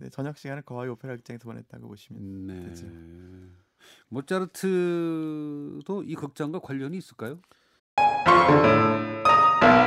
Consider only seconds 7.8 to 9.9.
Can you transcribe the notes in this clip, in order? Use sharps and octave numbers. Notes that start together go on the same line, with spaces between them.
G#5
F2 F4 C6 C#6
D3
A2
A#5 D#6
B1 A#3 B3